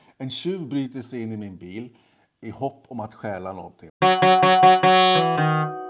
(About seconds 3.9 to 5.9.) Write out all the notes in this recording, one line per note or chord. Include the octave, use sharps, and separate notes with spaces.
F#3
F#3
F#3
F#3
F#3
E3
D#3